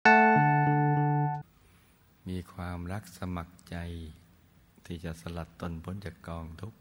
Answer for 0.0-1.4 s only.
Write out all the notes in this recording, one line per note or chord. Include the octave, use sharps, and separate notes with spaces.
A3 F#5 A5
D3
D3
D3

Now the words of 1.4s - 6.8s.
มีความรักสมัครใจที่จะสลัดตนพ้นจากกองทุกข์